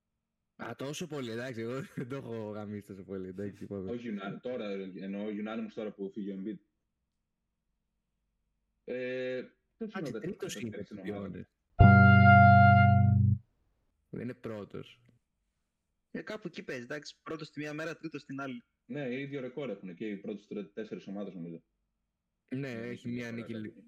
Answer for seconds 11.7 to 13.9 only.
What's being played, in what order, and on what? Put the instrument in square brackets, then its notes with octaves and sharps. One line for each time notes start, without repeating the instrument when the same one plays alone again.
[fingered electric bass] G2 B2 G3 [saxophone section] F5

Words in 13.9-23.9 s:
στην to be ομάδα; honest. Δεν είναι πρώτος. Ε, κάπου εκεί παίζει, εντάξει. Πρώτος στη μία μέρα, τρίτος στην άλλη. Ναι, ίδιο ρεκόρ έχουν και οι πρώτες τρε- τέσσερις ομάδες νομίζω. Ναι, Ναι, έχει είναι μία πάρα νίκη, καλή.